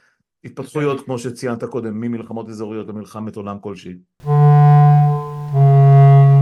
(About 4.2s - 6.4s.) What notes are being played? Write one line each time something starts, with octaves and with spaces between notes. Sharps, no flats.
D3
C#3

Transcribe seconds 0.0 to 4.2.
התפתחויות, כמו שציינת קודם, ממלחמות אזוריות למלחמת עולם כלשהי?